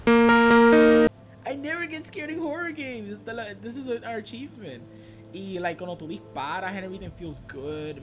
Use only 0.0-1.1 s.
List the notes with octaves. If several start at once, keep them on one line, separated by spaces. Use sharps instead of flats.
A#3
A#4
A#3
D#4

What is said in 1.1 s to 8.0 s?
I never get scared in horror games. This is our achievement. Y like cuando tú disparas and everything feels good.